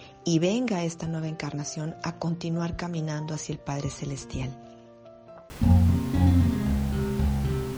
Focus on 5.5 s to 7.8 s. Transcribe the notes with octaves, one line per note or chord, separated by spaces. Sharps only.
F2 A#3
C3
F2 C#4
C4
C3 A#3
G#3
C#2
C3
C#2
C3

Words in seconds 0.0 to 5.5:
y venga esta nueva encarnación a continuar caminando hacia el Padre Celestial.